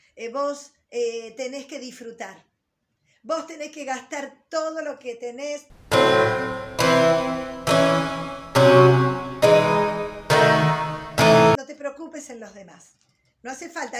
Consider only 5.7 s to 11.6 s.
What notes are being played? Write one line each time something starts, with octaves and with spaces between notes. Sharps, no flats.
A2 F#3 C4
E3 C4 E4
E3 A3 C#4
C3 F#3 C#4 F#4
E3 G#3 D#4
D#3 A3 D#4 F#4
A2 E3 A3 D#4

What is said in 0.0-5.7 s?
Eh, vos eh, tenés que disfrutar. Vos tenés que gastar todo lo que tenés.